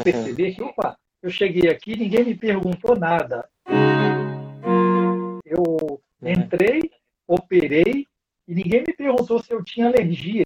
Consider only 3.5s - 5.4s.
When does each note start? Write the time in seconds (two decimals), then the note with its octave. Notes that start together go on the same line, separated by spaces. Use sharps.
3.68 C#3 G#3 D#4 F#4
4.64 F#3 A#3 F4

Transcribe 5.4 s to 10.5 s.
Eu uhum. entrei, operei e ninguém me perguntou se eu tinha alergia.